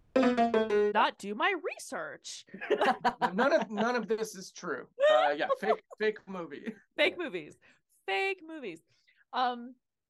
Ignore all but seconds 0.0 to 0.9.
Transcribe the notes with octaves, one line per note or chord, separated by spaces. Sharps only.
C4
B3
A#3
A3
G#3